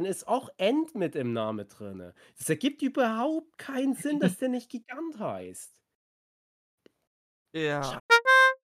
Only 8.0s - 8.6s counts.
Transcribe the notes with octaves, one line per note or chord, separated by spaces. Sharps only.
A#4
C5